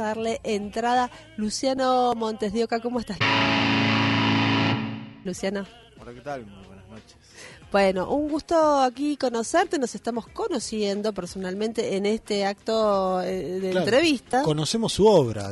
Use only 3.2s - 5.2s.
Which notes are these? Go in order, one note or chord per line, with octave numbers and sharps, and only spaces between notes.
A2 C#3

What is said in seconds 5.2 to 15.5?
Luciano? Hola, ¿qué tal? Muy buenas noches. Bueno, un gusto aquí conocerte. Nos estamos conociendo personalmente en este acto eh, de Claro, entrevista. Conocemos su obra,